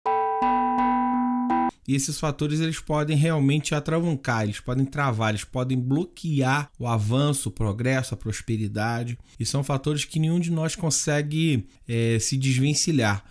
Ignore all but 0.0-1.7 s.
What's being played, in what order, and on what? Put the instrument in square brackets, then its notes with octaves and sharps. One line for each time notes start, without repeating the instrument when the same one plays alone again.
[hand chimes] A4 G5 B5
B3 G5 B5
B3 G5 B5
B3
E4 G5 B5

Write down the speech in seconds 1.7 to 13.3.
e, esses fatores eles podem realmente atravancar, eles podem travar, eles podem bloquear o avanço, o progresso, a prosperidade. E são fatores que nenhum de nós consegue é, se desvencilhar.